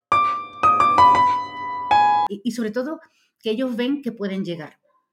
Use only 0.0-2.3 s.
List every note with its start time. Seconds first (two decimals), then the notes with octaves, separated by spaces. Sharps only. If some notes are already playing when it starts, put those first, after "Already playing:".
0.12 D6
0.63 D#6
0.80 D6
0.98 B5
1.15 B5
1.91 G#5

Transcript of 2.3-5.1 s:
Y, sobre todo que ellos ven que pueden llegar,